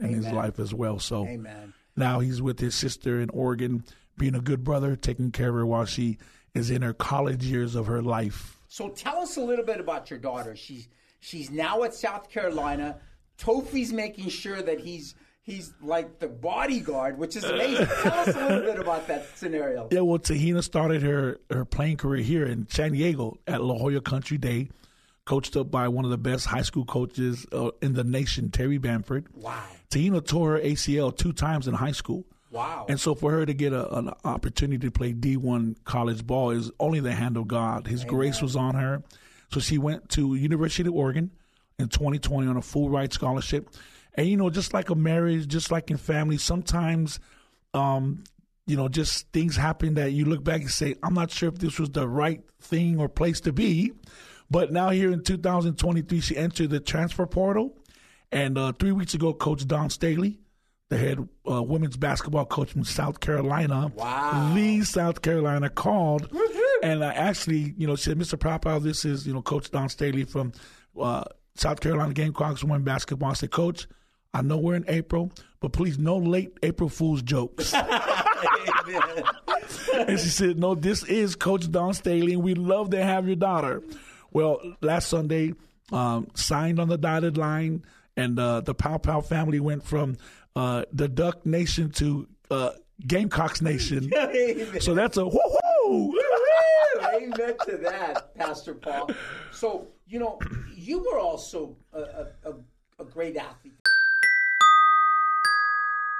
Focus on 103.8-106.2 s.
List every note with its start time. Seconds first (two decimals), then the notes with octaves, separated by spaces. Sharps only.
103.86 G6
104.23 B6
104.61 D#6
105.45 G#6